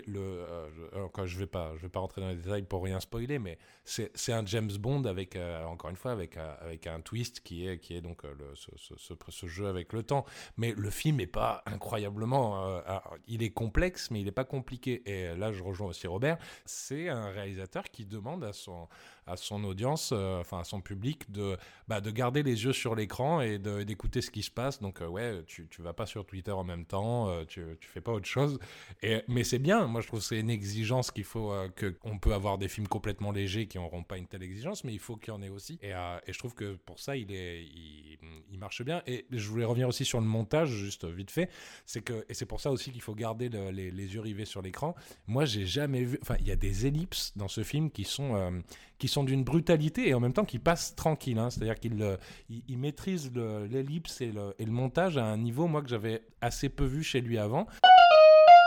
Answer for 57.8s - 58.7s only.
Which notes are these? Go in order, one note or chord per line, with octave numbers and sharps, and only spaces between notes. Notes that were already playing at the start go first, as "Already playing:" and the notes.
F#5
F5
D#5
F5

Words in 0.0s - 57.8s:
Le, euh, je, quand je vais pas, je vais pas rentrer dans les détails pour rien spoiler, mais c'est un James Bond avec, euh, encore une fois, avec, avec un twist qui est, qui est donc euh, ce, jeu avec le temps. Mais le film n'est pas incroyablement. Euh, il est complexe, mais il n'est pas compliqué. Et là, je rejoins aussi Robert. C'est un réalisateur qui demande à son, à son audience, euh, enfin à son public, de, bah, de garder les yeux sur l'écran et d'écouter ce qui se passe. Donc, euh, ouais, tu, tu vas pas sur Twitter en même temps, euh, tu, tu fais pas autre chose. Et, mais c'est bien, moi je trouve que c'est une exigence qu'il faut, que on peut avoir des films complètement légers qui n'auront pas une telle exigence, mais il faut qu'il y en ait aussi. Et, et, je trouve que pour ça, il, est, il, il, marche bien. Et je voulais revenir aussi sur le montage, juste vite fait. C'est que, et c'est pour ça aussi qu'il faut garder les, les, yeux rivés sur l'écran. Moi, j'ai jamais vu, enfin, il y a des ellipses dans ce film qui sont, qui sont d'une brutalité et en même temps qui passent tranquille. Hein. C'est-à-dire qu'il euh, il, maîtrise l'ellipse et le, et le, montage à un niveau, moi, que j'avais assez peu vu chez lui avant.